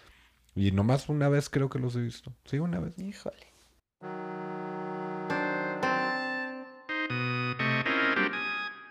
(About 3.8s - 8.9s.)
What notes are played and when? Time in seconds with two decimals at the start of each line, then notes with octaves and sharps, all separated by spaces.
4.02 D#3 F#3
5.30 D4 C5
5.83 C4 A5
6.89 D#4 C5
7.10 B2 D#6
7.59 C3 A3 D#5 C#6
7.86 C4 C#4 E4 F4 A#4 D#5
8.16 F#3 G3 A#3 C4 D4 G4
8.33 G#5 D#6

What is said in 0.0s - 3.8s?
Y nomás una vez creo que los he visto. Sí, una vez. Híjole.